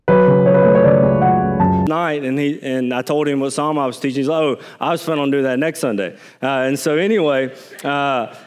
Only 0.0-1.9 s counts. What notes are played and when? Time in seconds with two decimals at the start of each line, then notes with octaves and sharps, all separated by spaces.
0.08 F#3 B4
0.27 C#3
0.46 F#3 C#5
0.54 B4
0.63 A3 C#5
0.75 C#5
0.84 C#3 D5
1.03 C#2
1.22 F#3 F#5
1.41 C#2
1.59 F#2 A5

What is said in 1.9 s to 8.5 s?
night, and he and I told him what psalm I was teaching. He's like, "Oh, I was planning on doing that next Sunday." Uh, and so anyway, uh,